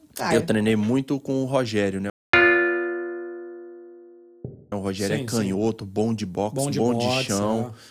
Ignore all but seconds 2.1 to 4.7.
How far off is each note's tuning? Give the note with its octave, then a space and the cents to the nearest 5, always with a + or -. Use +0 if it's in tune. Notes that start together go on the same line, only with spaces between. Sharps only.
B3 -15 F4 +0 D5 -40